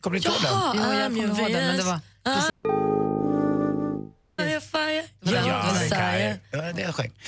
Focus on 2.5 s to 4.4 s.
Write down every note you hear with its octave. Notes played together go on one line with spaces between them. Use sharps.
G#1 G#4 A4 G5
D4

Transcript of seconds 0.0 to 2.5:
Kommer du inte ihåg den? Jo, jag kommer ihåg den, men det var Precis.